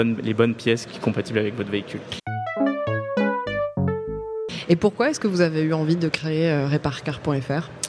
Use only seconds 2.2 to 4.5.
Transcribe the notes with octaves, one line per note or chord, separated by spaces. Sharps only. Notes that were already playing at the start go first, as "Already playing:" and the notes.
A2 F#5
E5
G#3 C#4
D5
A2 C#5
G#3 C#4 B4
G#1 D5
F#2 C#3 F#3
A4
G#1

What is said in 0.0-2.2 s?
les bonnes pièces qui sont compatibles avec votre véhicule.